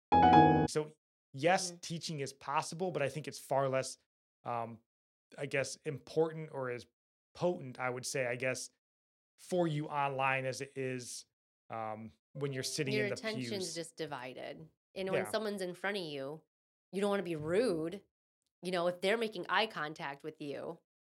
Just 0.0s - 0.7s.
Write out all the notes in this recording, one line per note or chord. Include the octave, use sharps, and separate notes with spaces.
F1 G#5
F#5
D#3 G#5